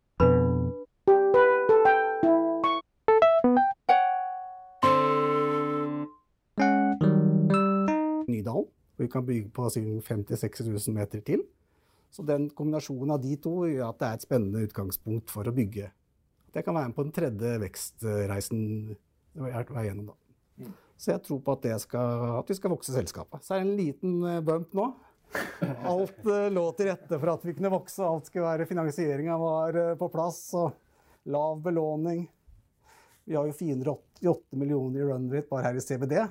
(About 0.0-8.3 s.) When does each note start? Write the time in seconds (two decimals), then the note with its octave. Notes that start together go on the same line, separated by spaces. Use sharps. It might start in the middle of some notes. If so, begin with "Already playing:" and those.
0.20 F2 B2 D4 B4 B5
1.08 G4
1.34 B4
1.69 A4
1.85 G5
2.23 E4
2.64 C#6
3.08 A4
3.22 E5
3.44 B3
3.57 G5
3.89 C#5 F#5 G5
4.83 D3 C4 A4 C6
6.58 G#3 C#4 F#5
7.01 D#3 F#3 G3
7.50 G3 E6
7.88 D#4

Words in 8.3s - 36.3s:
i Nydalen, hvor vi kan bygge på 50 000-60 000 meter til. Så den kombinasjonen av de to gjør at det er et spennende utgangspunkt for å bygge. At jeg kan være med på den tredje vekstreisen jeg har vært gjennom da. Så jeg tror på at, det skal, at vi skal vokse selskapet. Så er det en liten eh, bump nå. Alt eh, lå til rette for at vi kunne vokse, alt skulle være Finansieringa var eh, på plass, og lav belåning. Vi har jo 488 millioner i run rate bare her i CBD,